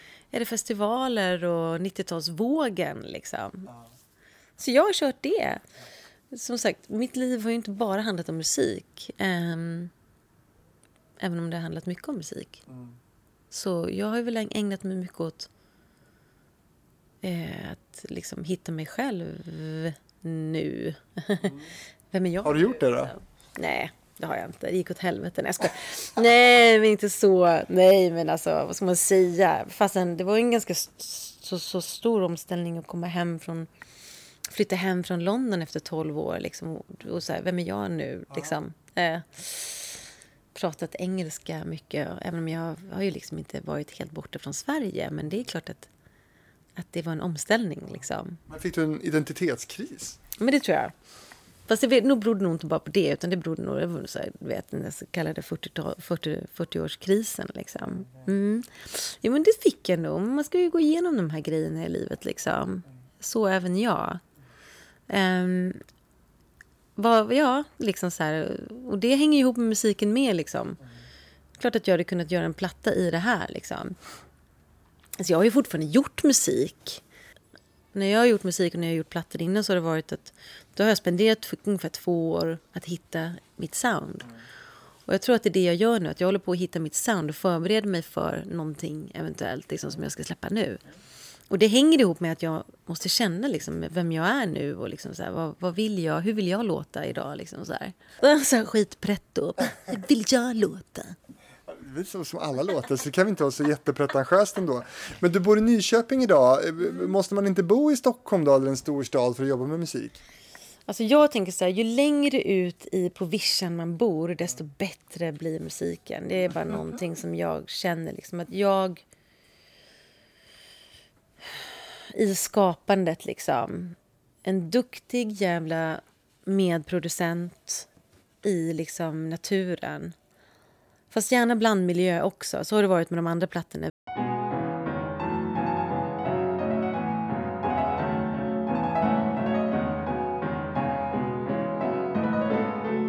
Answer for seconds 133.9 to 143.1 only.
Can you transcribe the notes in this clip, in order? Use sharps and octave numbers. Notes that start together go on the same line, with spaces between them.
F#5
B2 G#3 B3 G#5
C#3 E3 B3
E2 D#3 G#3 C#4
F#2 E3 A3 A5
F#2 C#3 E3 B3 G#5
A5
G#5
C#3 E3 G#3 B3
F#5
F#2 C#3 F#3 E5
A2 F#3 C#4 D#5
E5
F#5
A2 E3 B3 G#5
F#2 C#3 G#3 B3
E2 C#3 G#3 B3 G#5
F#5
E5
F#5
F#2 D#3 A3 C#4 A5
C#3 F#3 A3 C#4
E2 C#3 E3 B3 G#5
A5
G#5
E5
G#2 E3 A3 C#4 F#5
C#3 F#3 A3 E5
C#5
D#5
E2 D#3 G#3 C#4 F#5
C#3 F#3 B3 G#5
E2 D#3 G#3 C#4
E2 C#3 G#3 C#4 G#5
B2 G#3 B3
C#3 E3 G#3 C#4
C#3 F#3 B3 E5
G#2 E3 A3 D#5
B4
D#5
C#5
C#3 G#3 B3 A4
F#3 A3 A4